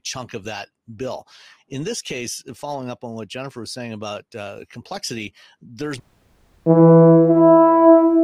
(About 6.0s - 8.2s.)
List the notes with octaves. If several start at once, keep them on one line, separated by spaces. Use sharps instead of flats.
E3
E4